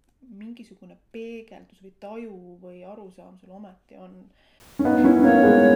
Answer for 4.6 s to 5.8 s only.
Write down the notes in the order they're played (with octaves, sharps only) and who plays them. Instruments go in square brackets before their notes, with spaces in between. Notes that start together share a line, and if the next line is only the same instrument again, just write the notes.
[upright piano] C#4
B3 D#4
C#4 E4
[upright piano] A#3 C#4 [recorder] C#5
[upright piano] G#3 B3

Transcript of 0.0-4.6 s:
mingisugune peegeldus või taju või arusaam sul ometi on.